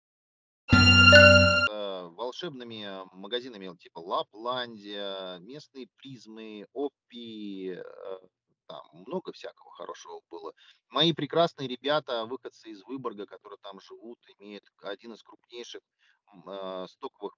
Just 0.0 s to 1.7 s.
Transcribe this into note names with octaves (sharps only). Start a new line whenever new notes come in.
F#2 B3 F6
D5 F#6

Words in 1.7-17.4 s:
а, волшебными магазинами типа Лапландия, местные призмы, Оппи, э, там много всякого хорошего было. Мои прекрасные ребята, выходцы из Выборга, которые там живут, имеют один из крупнейших э, стоковых